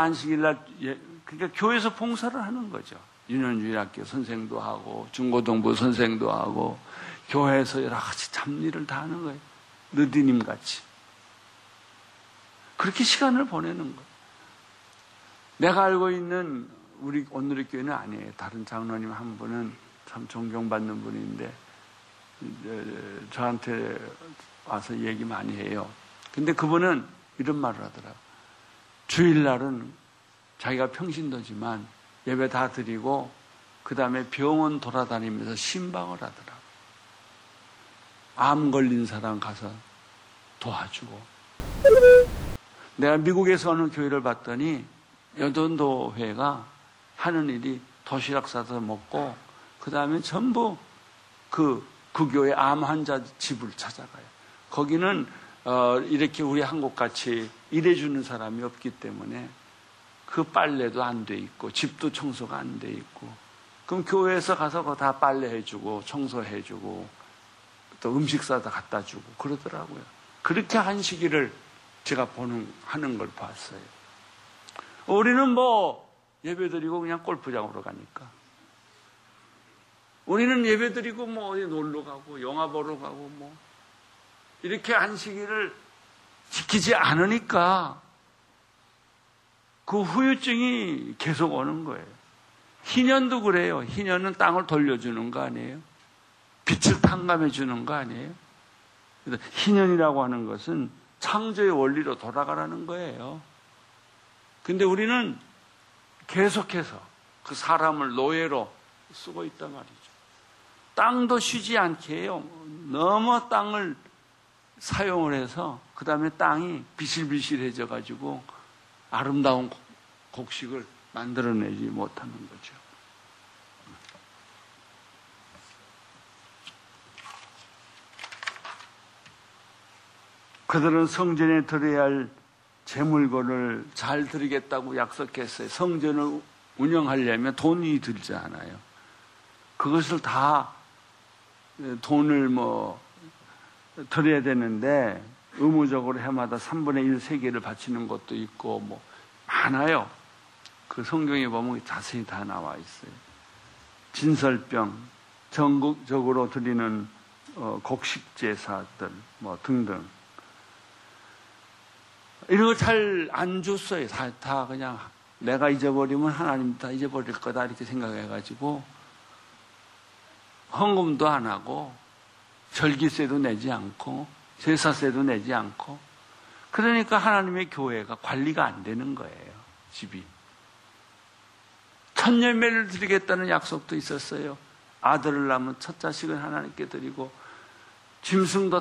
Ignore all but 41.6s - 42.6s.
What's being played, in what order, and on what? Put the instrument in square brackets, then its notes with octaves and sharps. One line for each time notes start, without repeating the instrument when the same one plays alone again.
[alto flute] C#5
A4
C5
B4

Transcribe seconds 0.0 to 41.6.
안식일 날, 예, 그러니까 교회에서 봉사를 하는 거죠. 유년주일학교 선생도 하고 중고등부 선생도 하고 교회에서 여러 가지 잡일을 다 하는 거예요. 느디님 같이. 그렇게 시간을 보내는 거예요. 내가 알고 있는 우리 오늘의 교회는 아니에요. 다른 장로님 한 분은 참 존경받는 분인데 저한테 와서 얘기 많이 해요. 근데 그분은 이런 말을 하더라고요. 주일날은 자기가 평신도지만 예배 다 드리고 그 다음에 병원 돌아다니면서 신방을 하더라고요. 암 걸린 사람 가서 도와주고.